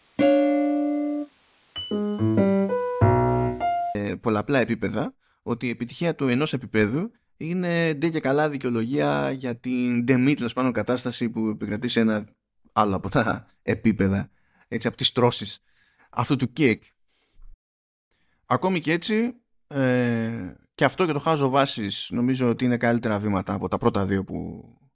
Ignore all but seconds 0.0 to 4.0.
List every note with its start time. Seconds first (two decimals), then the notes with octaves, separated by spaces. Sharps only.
0.19 D4 C#5 F5
1.76 F#7
1.91 G#3
2.19 A2
2.37 G3
2.69 B4
3.01 B1
3.60 F5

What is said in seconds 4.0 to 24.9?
πολλαπλά επίπεδα ότι η επιτυχία του ενός επίπεδου είναι ντε και καλά δικαιολογία για την ντεμή τέλος πάνω κατάσταση που επικρατεί σε ένα άλλο από τα επίπεδα έτσι από τις τρώσεις αυτού του κικ ακόμη και έτσι ε, και αυτό και το χάζω βάσης νομίζω ότι είναι καλύτερα βήματα από τα πρώτα δύο που,